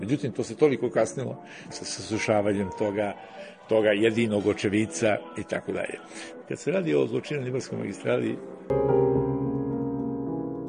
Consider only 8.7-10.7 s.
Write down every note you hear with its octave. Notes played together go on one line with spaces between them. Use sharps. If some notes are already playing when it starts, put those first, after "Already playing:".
Already playing: C#2 C3 G#4 A#4 C5 C#5
C3 G4 A#4
C#2
A#3
A#3
A#3
E3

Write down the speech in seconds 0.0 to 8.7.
Međutim, to se toliko kasnilo sa sasušavanjem toga, toga jedinog očevica i tako dalje. Kad se radi o zločinu Libarskoj magistrali,